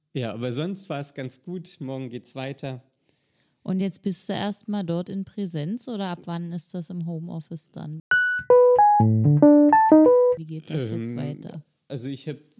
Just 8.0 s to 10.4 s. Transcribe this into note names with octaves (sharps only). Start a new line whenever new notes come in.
F#6
B4
G#5
A2
D3
D4
A5
D#4
B4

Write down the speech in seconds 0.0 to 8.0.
ja, aber sonst war es ganz gut. Morgen geht's weiter. Und jetzt bist du erstmal dort in Präsenz oder ab wann ist das im Homeoffice dann?